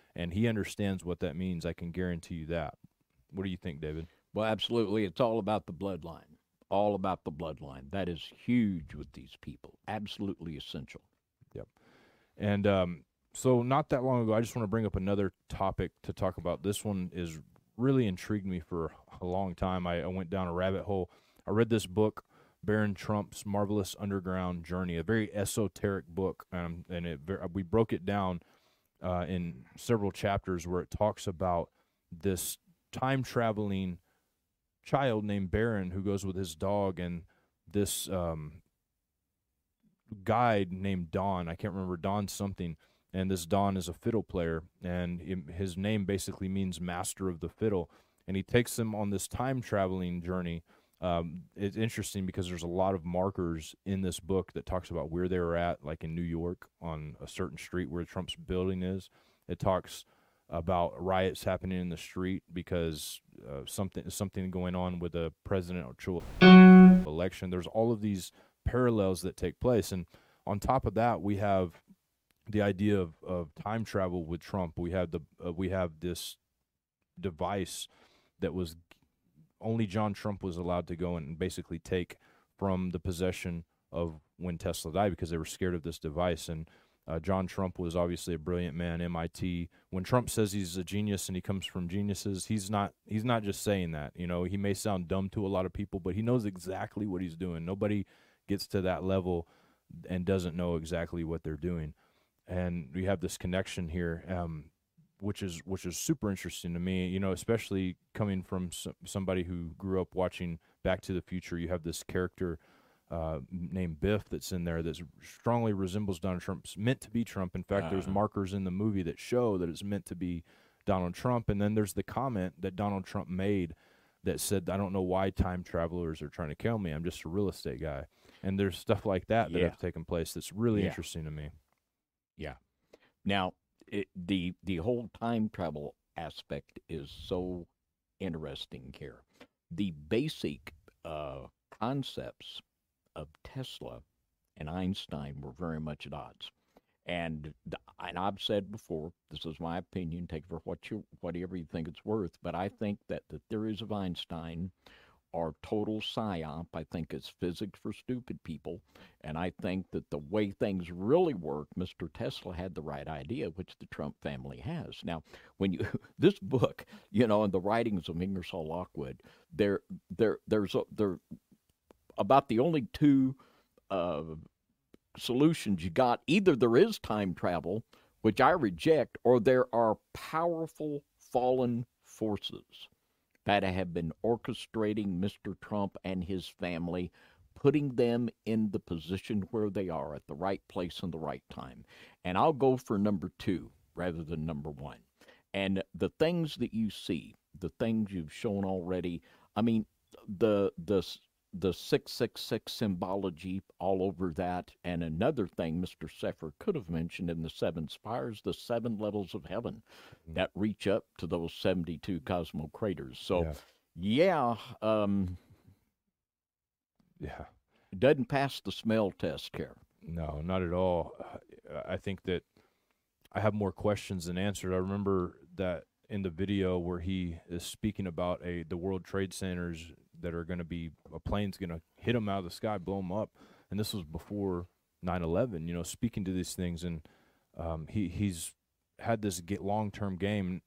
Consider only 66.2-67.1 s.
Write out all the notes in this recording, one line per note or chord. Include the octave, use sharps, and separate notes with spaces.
F#3